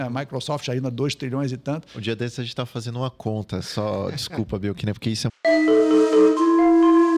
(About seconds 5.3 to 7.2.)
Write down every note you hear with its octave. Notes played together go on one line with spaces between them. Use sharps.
D#4 E5
A4
A4
A4
E4 C6
F5
C6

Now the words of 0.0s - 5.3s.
a Microsoft ainda dois trilhões e tanto. Um dia desses a gente está fazendo uma conta, só desculpa, Belkina, porque isso é